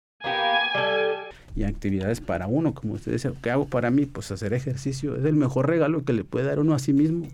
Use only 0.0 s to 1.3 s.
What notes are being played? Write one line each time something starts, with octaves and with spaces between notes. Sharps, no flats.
A#3 B3 G4 G#5
G3 A4